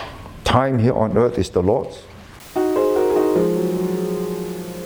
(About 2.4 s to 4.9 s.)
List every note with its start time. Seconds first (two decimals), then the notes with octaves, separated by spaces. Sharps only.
2.56 D#4 F#4
2.76 G#4 C5
2.96 F#4 A#4
3.10 G#4
3.16 D#4 F#4
3.35 F3 G#3
3.55 F#3
3.76 F#3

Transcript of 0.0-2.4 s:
time here on earth is the Lord's